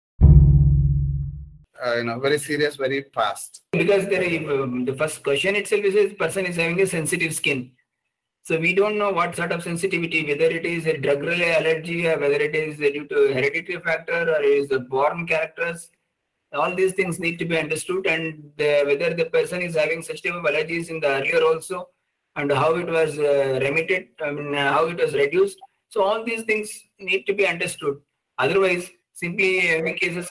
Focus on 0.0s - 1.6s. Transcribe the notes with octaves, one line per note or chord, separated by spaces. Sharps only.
G1 C#2 D#3